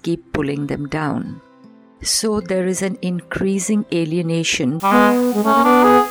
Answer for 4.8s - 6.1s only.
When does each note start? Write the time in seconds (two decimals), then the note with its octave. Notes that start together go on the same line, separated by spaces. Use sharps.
4.83 G3
4.91 G#3 B3
5.34 G#3
5.44 A3 C#4
5.55 A#3
5.64 B3 D4
5.83 G#4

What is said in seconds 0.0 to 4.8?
keep pulling them down. So there is an increasing alienation